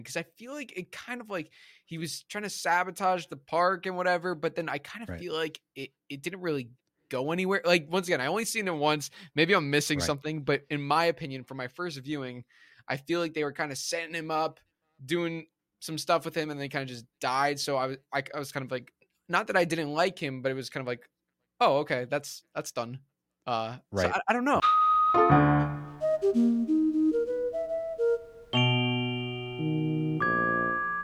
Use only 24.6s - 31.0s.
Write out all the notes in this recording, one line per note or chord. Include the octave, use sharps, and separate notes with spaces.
D#6
F4 A4
D2 D3
D#5
G4
A#3
D#4
D#4
A#4
B4
E5
E5
A#4
B2 D7 F7 G7
D#3
A#1 D6 G#6